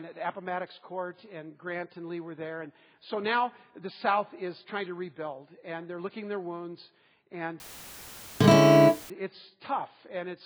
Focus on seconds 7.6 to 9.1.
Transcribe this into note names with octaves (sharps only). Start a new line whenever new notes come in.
D3 G#3 C#4 E4